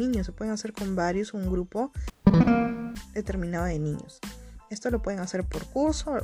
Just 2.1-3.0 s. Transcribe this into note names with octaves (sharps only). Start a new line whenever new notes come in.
G3
E3
B3
A#3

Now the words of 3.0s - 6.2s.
determinado de niños. Esto lo pueden hacer por curso